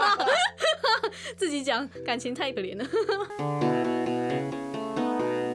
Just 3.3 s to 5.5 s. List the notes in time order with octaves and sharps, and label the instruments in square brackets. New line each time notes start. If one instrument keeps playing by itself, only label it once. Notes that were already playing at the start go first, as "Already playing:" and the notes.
Already playing: [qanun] G#4
D3
B2 E4
B2
B2
C#3
C#3
A3
B3 D#4
B2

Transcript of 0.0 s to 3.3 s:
自己讲感情太可怜了。